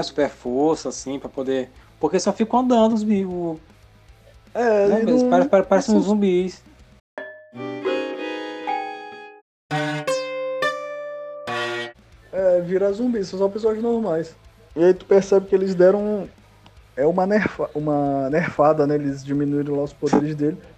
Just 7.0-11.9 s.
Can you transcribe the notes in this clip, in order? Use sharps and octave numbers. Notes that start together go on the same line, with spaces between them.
D#5
B2 D4 G4
C#4 D#4 F#4 G#4 A#4 C5
D#4 G#4 B4
G#4 G5 G#5
D3
C5
D5
A#2